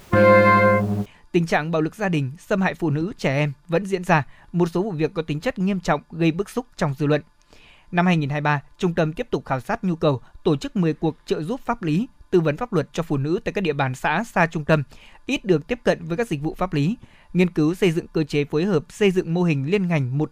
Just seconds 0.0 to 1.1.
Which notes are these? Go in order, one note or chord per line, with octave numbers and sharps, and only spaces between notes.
G#2 G3 F4 C5